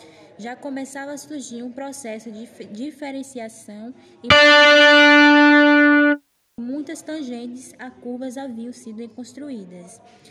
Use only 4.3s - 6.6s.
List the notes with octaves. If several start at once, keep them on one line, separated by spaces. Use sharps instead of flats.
D4 D5